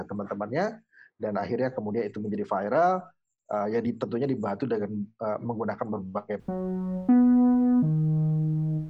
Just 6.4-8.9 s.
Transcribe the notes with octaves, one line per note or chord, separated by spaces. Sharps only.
F#3
B3
D#3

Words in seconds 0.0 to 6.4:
teman-temannya. Dan akhirnya kemudian itu menjadi viral. Uh, ya di, tentunya dibantu dengan uh, menggunakan berbagai